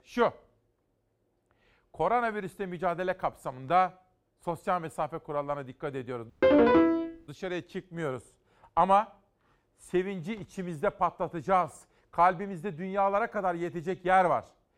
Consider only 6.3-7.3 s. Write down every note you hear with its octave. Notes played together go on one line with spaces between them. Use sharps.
C5
D4
A#3
B4
E4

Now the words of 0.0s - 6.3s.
Şu, koronavirüsle mücadele kapsamında sosyal mesafe kurallarına dikkat ediyoruz.